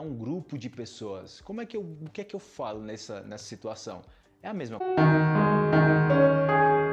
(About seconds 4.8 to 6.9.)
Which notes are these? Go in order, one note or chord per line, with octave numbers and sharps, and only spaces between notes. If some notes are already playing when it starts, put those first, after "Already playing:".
Already playing: F#4
D#3
G#3
D#3
C#4
G#4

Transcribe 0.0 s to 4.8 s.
um grupo de pessoas? Como é que eu, o que é que eu falo nessa, nessa situação? É a mesma